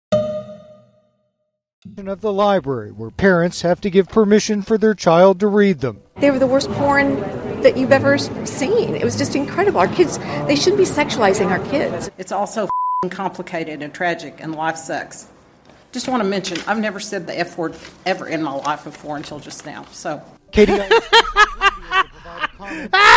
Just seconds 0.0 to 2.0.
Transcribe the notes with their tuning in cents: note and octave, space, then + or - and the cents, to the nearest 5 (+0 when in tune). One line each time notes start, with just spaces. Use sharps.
D#5 -35